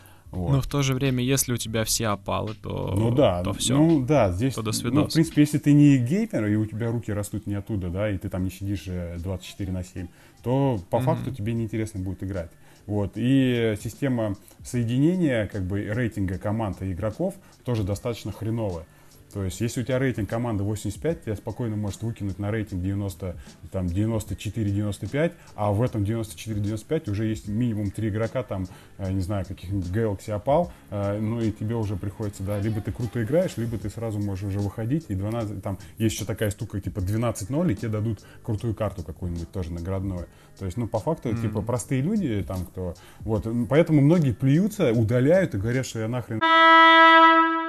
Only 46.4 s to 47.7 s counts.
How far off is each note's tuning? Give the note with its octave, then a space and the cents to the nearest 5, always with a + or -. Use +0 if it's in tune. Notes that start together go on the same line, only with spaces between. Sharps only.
E4 -15